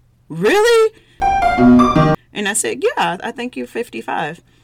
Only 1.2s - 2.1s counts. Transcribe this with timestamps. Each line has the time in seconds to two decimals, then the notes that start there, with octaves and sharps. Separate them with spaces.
1.22 G5
1.42 F5
1.57 B2
1.79 D6
1.95 D#3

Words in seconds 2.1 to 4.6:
And I said, Yeah, I think you're 55.